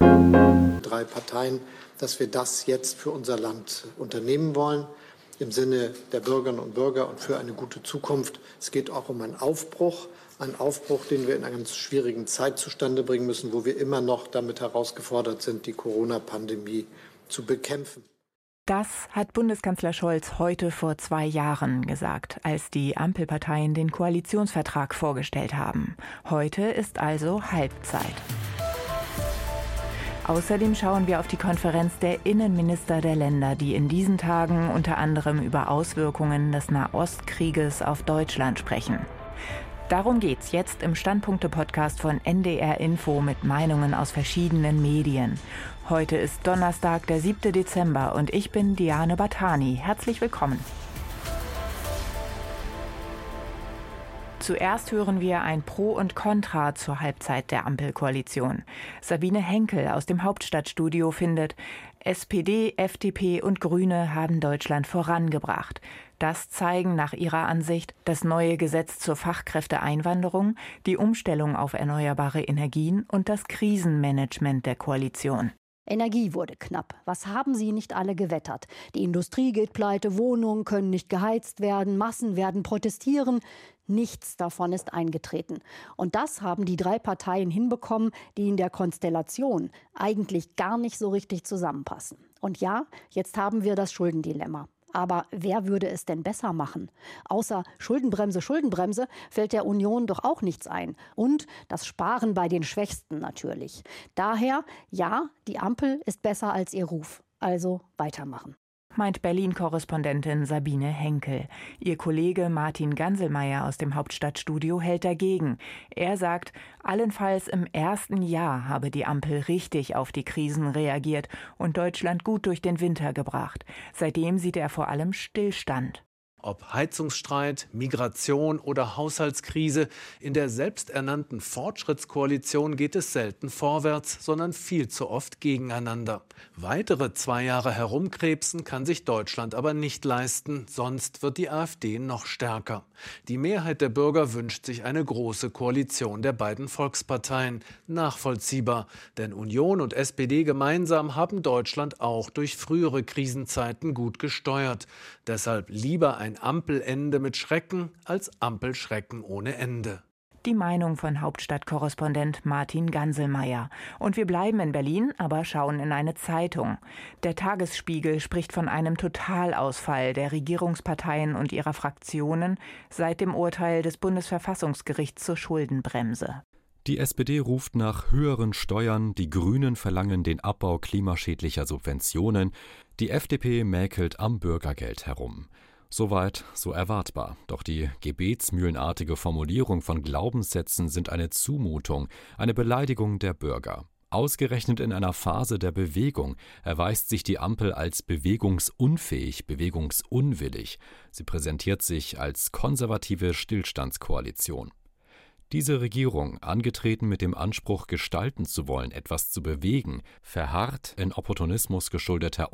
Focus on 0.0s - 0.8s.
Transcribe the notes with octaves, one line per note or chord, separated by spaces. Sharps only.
F2 G#3 C#4 F4 C5
G#3 C#4 F4 C5